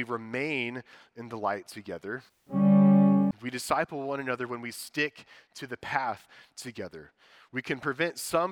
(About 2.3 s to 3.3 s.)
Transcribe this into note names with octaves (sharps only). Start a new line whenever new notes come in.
D3 G3 C#4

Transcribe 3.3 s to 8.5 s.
We disciple one another when we stick to the path together. We can prevent some